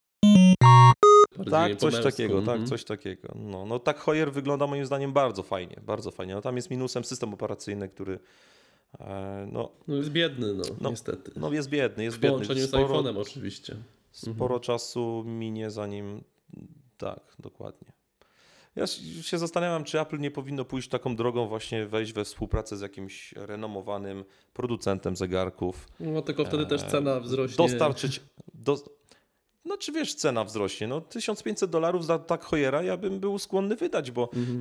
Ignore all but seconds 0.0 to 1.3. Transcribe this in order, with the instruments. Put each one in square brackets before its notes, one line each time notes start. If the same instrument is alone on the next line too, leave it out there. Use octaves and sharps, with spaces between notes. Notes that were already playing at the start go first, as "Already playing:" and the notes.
[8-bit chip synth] G#3
F#3
B2 A#5 C#6
G#4 D#6